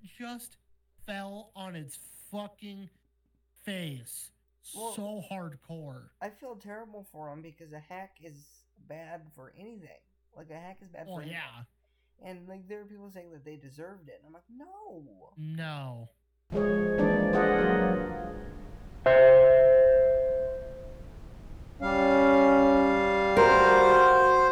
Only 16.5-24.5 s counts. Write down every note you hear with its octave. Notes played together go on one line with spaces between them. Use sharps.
F3 G#3 G#4 C#5
E3 F3 G#3 A#3 D4 D5
F4 G#4 D5 D#5 F#5
F#3 A#3
C5 E5
G3 C#4 F5
F#4 A#4 C5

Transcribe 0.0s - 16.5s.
just fell on its fucking face. Well- so hardcore. I feel terrible for them because a hack is bad for anything. Like a hack is bad Oh, for anything. yeah. And like there are people saying that they deserved it. And I'm like, no. No.